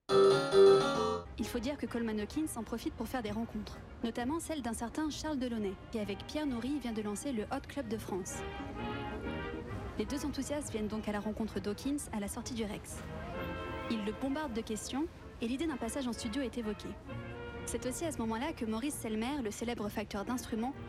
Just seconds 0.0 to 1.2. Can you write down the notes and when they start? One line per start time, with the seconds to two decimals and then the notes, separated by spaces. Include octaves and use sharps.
0.09 G2 C4 D#4
0.24 D#4
0.30 D#3 C#4 F4
0.52 G2 D#4 G4
0.66 C4 D#4
0.73 D#3
0.80 A#3 C#4
0.95 F2 A#3